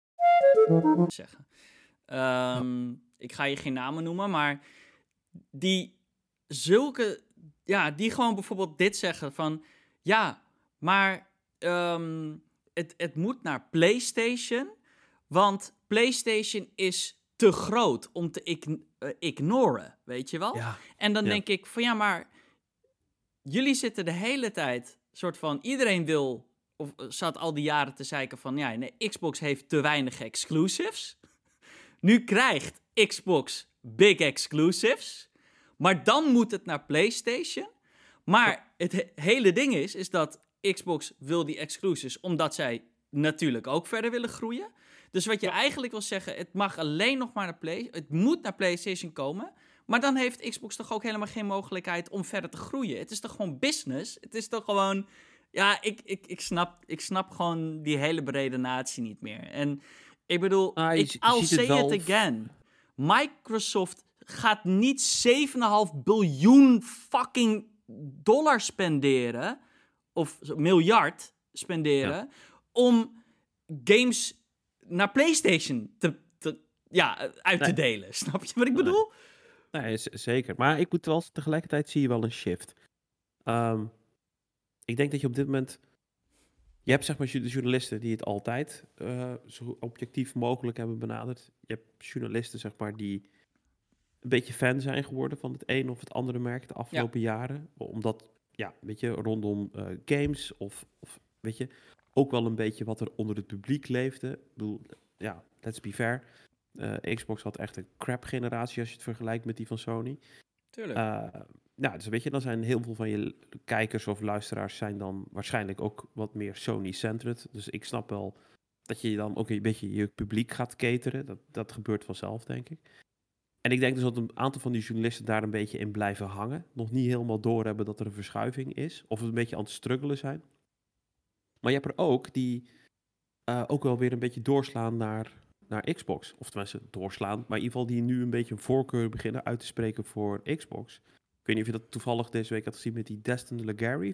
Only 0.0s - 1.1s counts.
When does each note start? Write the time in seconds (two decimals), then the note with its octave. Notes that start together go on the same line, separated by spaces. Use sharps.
0.20 F5
0.42 C#5
0.56 A4
0.69 E3
0.83 D#4
0.97 F3